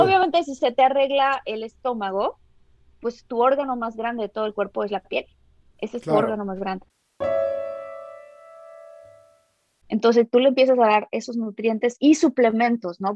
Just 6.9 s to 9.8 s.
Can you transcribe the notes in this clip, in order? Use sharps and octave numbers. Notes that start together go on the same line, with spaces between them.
C#5 D5 E5